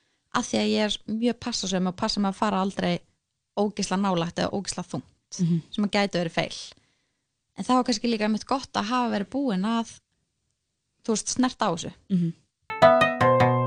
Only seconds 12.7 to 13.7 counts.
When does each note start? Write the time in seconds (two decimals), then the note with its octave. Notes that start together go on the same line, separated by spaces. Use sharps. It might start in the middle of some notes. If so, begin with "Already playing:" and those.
Already playing: A4
12.82 B3 E5
13.01 D#5
13.21 B2 C5
13.40 B2